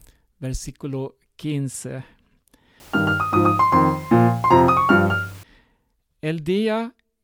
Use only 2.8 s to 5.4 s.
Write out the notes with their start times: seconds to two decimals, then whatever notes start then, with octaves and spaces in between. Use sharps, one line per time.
2.93 G2 D#3 F6
3.07 F6
3.20 D#6
3.32 G#2 F3 D#6
3.45 D#6
3.59 C6
3.72 F2 D#3 C6
4.11 A#2 F3
4.44 C6
4.50 F2 C3 F3 A#5
4.68 D#6
4.77 C#6
4.89 G2 F3 F6
5.10 F6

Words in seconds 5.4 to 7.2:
El día